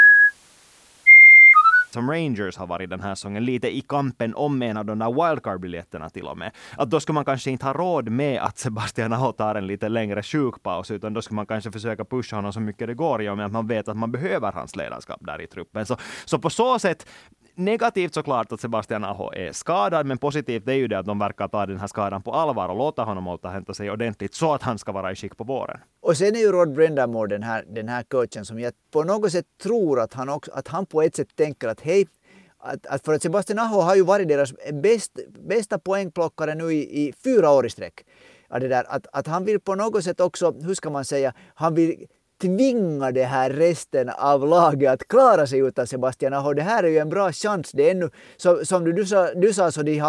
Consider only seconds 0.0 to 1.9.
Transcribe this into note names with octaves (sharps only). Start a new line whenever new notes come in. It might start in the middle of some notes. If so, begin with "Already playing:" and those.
Already playing: G#6
C7
D#6
E6
F#6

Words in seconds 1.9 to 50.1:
som Rangers har varit den här säsongen, lite i kampen om en av de där wildcard-biljetterna till och med. Att då skulle man kanske inte ha råd med att Sebastian Aho tar en lite längre sjukpaus, utan då skulle man kanske försöka pusha honom så mycket det går i och med att man vet att man behöver hans ledarskap där i truppen. Så, så på så sätt negativt såklart att Sebastian Aho är skadad, men positivt är ju det att de verkar ta den här skadan på allvar och låta honom återhämta sig ordentligt så att han ska vara i skick på våren. Och sen är ju Rod Brendamore den här, den här coachen som jag på något sätt tror att han, också, att han på ett sätt tänker att hej, att, att för att Sebastian Aho har ju varit deras bäst, bästa poängplockare nu i, i fyra år i sträck. Att, där, att, att han vill på något sätt också, hur ska man säga, han vill tvinga det här resten av laget att klara sig utan Sebastian Aho. Det här är ju en bra chans. Det är ännu, så, som du, du, sa, du sa så de har